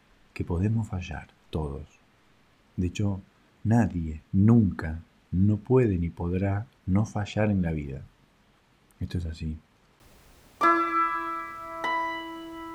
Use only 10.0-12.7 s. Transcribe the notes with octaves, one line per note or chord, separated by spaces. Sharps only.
E4 D6
B5